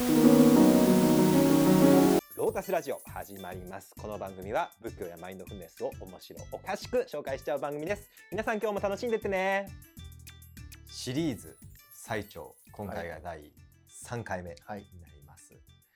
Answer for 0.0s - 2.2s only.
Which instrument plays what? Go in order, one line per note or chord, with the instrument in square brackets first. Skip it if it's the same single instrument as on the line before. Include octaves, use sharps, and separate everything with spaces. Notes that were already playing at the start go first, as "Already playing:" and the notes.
Already playing: [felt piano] B3
[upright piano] D#3
[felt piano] A#3
[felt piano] B3 [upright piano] C#4
[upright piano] C#4
[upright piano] F#3 [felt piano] D#4
[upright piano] D#3
F#3
D#3
F#3
C#4
D#3
F#3
[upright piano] C#4 [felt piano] G#4
[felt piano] F#4
[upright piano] C#4
[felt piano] E4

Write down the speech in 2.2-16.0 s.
ロータスラジオ始まります。この番組は仏教やマインドフルネスを面白おかしく紹介しちゃう番組です。皆さん今日も楽しんでってね。シリーズ最長今回が第 3回目にはい。なります、